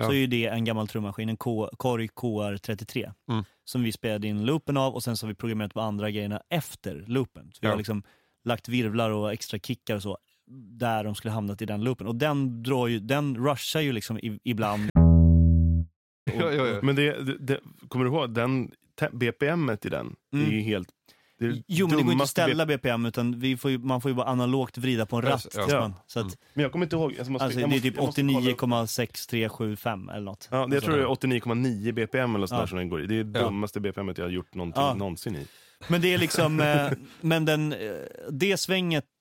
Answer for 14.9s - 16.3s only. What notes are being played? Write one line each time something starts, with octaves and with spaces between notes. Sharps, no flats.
E2